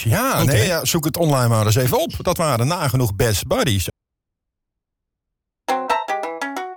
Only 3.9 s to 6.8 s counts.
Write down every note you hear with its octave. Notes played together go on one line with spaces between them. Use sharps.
F#3 C4
C5 E5 A5 A#5
G#3 G4
E3
C#4
F#4